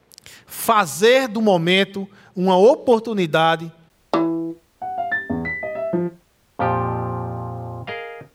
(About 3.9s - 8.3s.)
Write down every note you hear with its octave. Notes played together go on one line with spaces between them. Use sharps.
E3
F#5
F5
A6
E2
B6
D#5
E5
F3
F2 A#2 F3 G4
G#4 A#4 D#5 F5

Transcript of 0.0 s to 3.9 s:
fazer do momento uma oportunidade